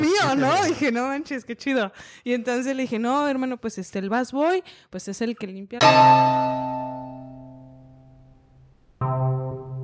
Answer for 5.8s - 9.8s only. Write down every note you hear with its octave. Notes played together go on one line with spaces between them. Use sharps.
C3 D#5 A5
C3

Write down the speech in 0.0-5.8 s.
mío, ¿no? dije, no manches, qué chido. Y entonces le dije, no, hermano, pues este, el busboy, pues es el que limpia